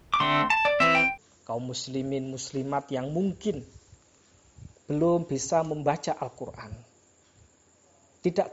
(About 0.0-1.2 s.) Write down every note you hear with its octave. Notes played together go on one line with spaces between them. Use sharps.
D6
D3 A3 C4 C6
A5
D5
E3 C4 E5
G5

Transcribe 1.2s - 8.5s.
kaum muslimin muslimat yang mungkin belum bisa membaca Al-Quran, tidak